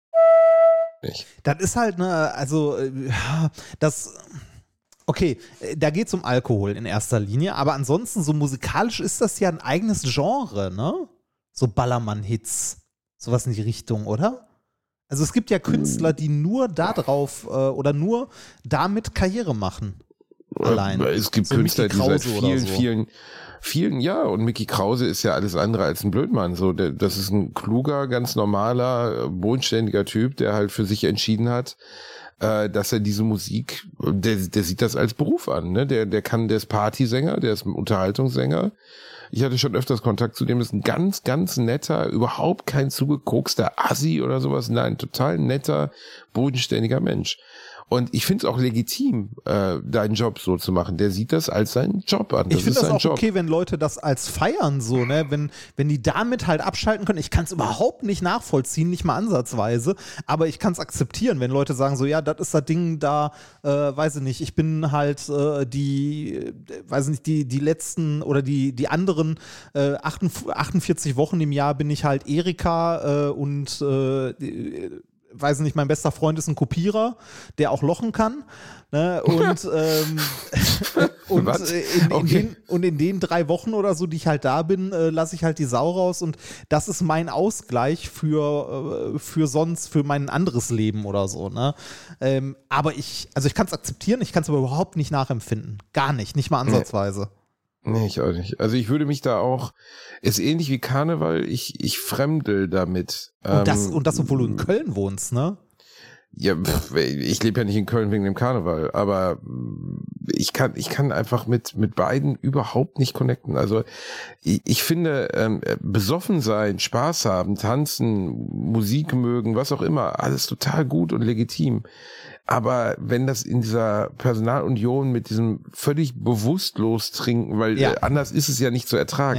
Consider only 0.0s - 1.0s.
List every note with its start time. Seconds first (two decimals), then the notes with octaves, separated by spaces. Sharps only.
0.14 E5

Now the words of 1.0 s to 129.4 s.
nicht. Das ist halt, ne, also, äh, das. Okay, da geht es um Alkohol in erster Linie, aber ansonsten, so musikalisch ist das ja ein eigenes Genre, ne? So Ballermann-Hits. Sowas in die Richtung, oder? Also es gibt ja Künstler, die nur da drauf äh, oder nur damit Karriere machen. Allein. Es gibt So Künstler, Mickey die seit vielen, so. vielen, vielen, ja, und Mickey Krause ist ja alles andere als ein Blödmann. So, der, das ist ein kluger, ganz normaler, bodenständiger Typ, der halt für sich entschieden hat, äh, dass er diese Musik, der, der sieht das als Beruf an, ne? Der, der kann, der ist Partysänger, der ist Unterhaltungssänger. Ich hatte schon öfters Kontakt zu dem, ist ein ganz, ganz netter, überhaupt kein zugekokster Assi oder sowas. Nein, total netter, bodenständiger Mensch. Und ich finde es auch legitim, äh, deinen Job so zu machen. Der sieht das als seinen Job an. Ich finde das auch Job. okay, wenn Leute das als feiern so, ne? Wenn, wenn die damit halt abschalten können. Ich kann es überhaupt nicht nachvollziehen, nicht mal ansatzweise, aber ich kann es akzeptieren, wenn Leute sagen so, ja, das ist das Ding da, äh, weiß ich nicht, ich bin halt äh, die, äh, weiß ich nicht, die, die letzten oder die, die anderen äh, 48 48 Wochen im Jahr bin ich halt Erika äh, und äh, die- weiß nicht, mein bester Freund ist ein Kopierer, der auch lochen kann. Ne? Und, ähm, und, äh, in, in Okay. den, und in den drei Wochen oder so, die ich halt da bin, äh, lasse ich halt die Sau raus und das ist mein Ausgleich für, äh, für sonst, für mein anderes Leben oder so. Ne? Ähm, aber ich, also ich kann es akzeptieren, ich kann es aber überhaupt nicht nachempfinden. Gar nicht, nicht mal ansatzweise. Nee, ich auch nicht. Also ich würde mich da auch, ist ähnlich wie Karneval, ich, ich fremdel damit. Und, das, Ähm, und das, obwohl du in Köln wohnst, ne? Ja, pff, ich lebe ja nicht in Köln wegen dem Karneval, aber ich kann, ich kann einfach mit, mit beiden überhaupt nicht connecten. Also ich, ich finde, ähm, besoffen sein, Spaß haben, tanzen, Musik mögen, was auch immer, alles total gut und legitim. Aber wenn das in dieser Personalunion mit diesem völlig bewusstlos trinken, weil Ja. äh, anders ist es ja nicht zu ertragen.